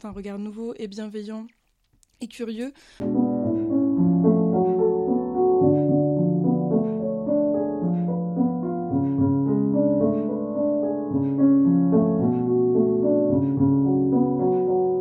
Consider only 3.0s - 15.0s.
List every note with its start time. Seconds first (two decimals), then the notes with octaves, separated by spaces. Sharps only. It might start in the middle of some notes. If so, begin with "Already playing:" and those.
Already playing: B2 G#3 D4
3.14 B3
3.42 A2
3.70 C#4
3.97 F3
4.24 A3
4.52 F#3
4.79 A4
5.07 B3
5.35 F#4
5.61 D3
5.88 D3
6.16 F3
6.44 B3
6.71 A3
6.99 C#5
7.26 D4
7.54 G#4
7.81 F3
8.08 B4
8.36 B3
8.63 F4
8.90 C#3
9.18 C#3
9.46 G#3
9.73 D4
10.00 A3
10.28 B4
10.55 D4
10.83 G#4
11.11 C#3
11.38 C#4
11.65 F3
11.92 A3
12.19 B2
12.47 F#4
12.74 A3
13.02 D4
13.29 C#3
13.57 C#3
13.84 F#3
14.12 B3
14.39 F#3
14.67 F#3